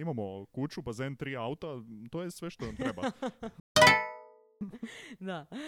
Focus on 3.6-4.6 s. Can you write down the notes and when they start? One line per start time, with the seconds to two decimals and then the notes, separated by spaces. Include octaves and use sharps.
3.76 D#5
3.81 B4
3.87 A4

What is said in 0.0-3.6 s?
Imamo kuću, bazen, tri auta, to je sve što nam treba.